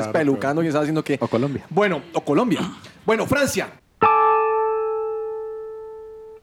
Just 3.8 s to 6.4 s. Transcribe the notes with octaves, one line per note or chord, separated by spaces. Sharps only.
A4 G#5 A5 D6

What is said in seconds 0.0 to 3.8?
claro, espelucando y está haciendo que... O Colombia. Bueno, o Colombia. Bueno, Francia.